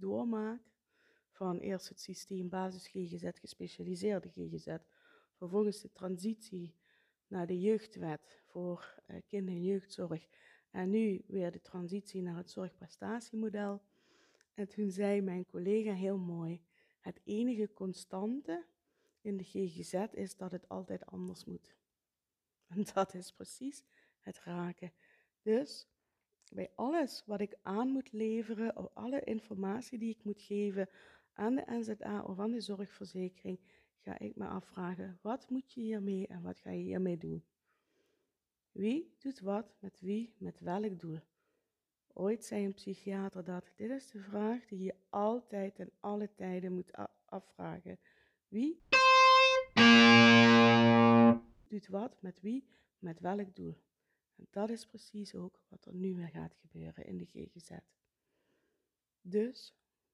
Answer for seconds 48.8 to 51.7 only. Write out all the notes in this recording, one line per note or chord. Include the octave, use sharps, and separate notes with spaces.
C5
A#2 A#3